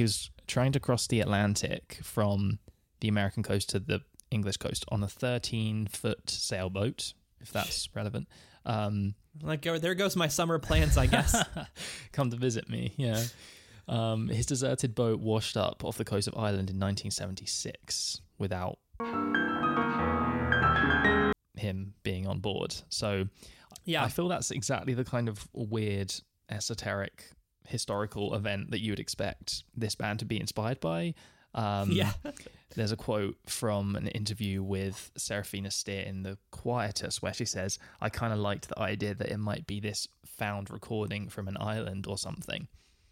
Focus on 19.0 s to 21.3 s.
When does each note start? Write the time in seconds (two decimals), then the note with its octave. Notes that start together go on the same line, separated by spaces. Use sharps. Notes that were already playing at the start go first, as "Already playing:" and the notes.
Already playing: A#3 C#6
19.13 G2 E6
19.35 E3 G6
19.48 E6
19.56 G1
19.63 D#6
19.77 A#3 C#6
19.99 E2
20.20 B2
20.41 E1
20.52 G6
20.62 D#2 E6
20.76 G#6
20.83 C#3
20.90 G6
21.04 G#3 A#6